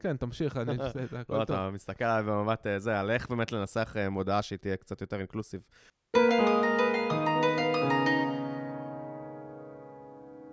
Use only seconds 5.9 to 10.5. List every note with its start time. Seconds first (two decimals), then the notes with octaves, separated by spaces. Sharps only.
6.14 A#3 A#4 B4
6.31 F5
6.38 G#3 G#4
6.47 D#6
6.63 A#5
6.79 B4
6.94 F5
7.10 D#3 D#4 D#6
7.26 A#5
7.35 B3
7.43 B4
7.58 B3 F5
7.74 D#6
7.81 C#3 C#4
7.90 A#5
8.06 D#4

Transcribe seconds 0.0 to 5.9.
כן, תמשיך, אני לא. אתה מסתכל עליי במבט אה, זה, על איך באמת לנסח אה, מודעה שהיא תהיה קצת יותר אינקלוסיב.